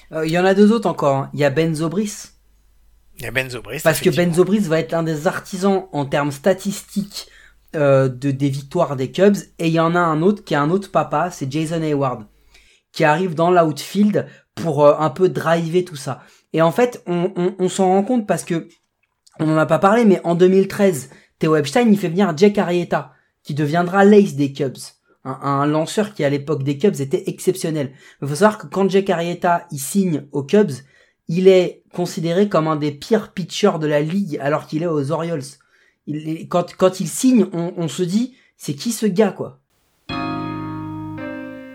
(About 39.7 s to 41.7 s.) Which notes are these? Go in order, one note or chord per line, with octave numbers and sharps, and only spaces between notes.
G#1 C3 C#4 D#4 F4 G#5 D#6
C4 D5